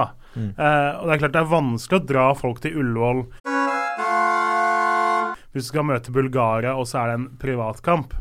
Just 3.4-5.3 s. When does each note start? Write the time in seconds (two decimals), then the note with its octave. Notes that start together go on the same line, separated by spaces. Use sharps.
3.46 C#4 B4 C#5
3.67 F5 G#5 E6
3.98 A3 F4 F5 F#5